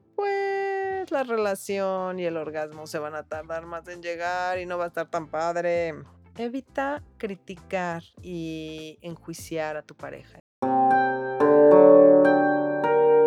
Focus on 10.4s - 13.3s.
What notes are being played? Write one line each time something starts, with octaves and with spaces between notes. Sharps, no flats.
C3
G5
D3
F#3
G5
A#4